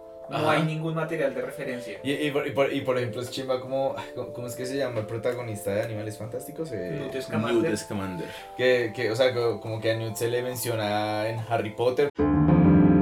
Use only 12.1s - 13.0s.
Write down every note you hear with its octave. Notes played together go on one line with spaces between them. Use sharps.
D2 D3
D#2 D#3
F2 F3
G2 G3